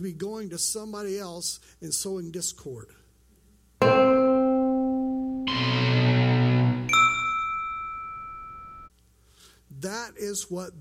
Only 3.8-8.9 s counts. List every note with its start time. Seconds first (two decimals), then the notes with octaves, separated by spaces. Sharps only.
3.82 C4
5.48 B1 C6
6.89 E6 D7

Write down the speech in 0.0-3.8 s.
be going to somebody else and sowing discord.